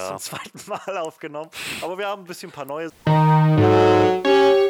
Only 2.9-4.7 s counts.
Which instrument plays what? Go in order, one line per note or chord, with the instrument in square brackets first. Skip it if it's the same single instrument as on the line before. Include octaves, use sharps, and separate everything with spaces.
[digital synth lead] D#3 [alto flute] A#5
[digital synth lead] G#2 [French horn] F#3 [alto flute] A4
[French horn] C#4 [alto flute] G4 [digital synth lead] C#5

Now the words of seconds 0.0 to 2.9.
Ja. zum zweiten Mal aufgenommen. Aber wir haben ein bisschen ein paar neue